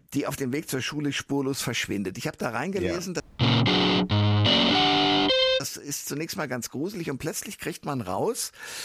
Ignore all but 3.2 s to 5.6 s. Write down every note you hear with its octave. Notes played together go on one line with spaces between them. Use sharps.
A#2 C#3 A#3
F#3 D4 F#4 G#4
G#2
F#3 A3 A#3 C#4 D5
D4 G4 F#5
C5